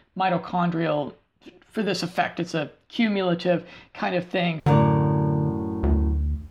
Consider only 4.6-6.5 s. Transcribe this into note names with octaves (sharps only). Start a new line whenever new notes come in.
F#2 A2 D3 D5
D2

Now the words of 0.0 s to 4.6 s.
mitochondrial for this effect. It's a cumulative kind of thing.